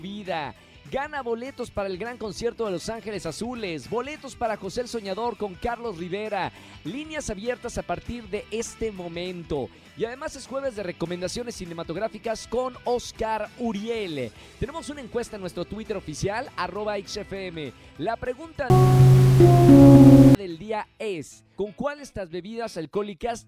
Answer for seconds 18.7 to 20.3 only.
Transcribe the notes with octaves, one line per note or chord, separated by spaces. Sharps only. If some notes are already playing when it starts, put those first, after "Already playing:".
Already playing: C3 F#3 F#4
C3
C3 F4
C#4
C3
C4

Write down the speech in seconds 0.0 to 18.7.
vida. Gana boletos para el gran concierto de Los Ángeles Azules, boletos para José el Soñador con Carlos Rivera, líneas abiertas a partir de este momento. Y además es jueves de recomendaciones cinematográficas con Oscar Uriel. Tenemos una encuesta en nuestro Twitter oficial, arroba XFM. La pregunta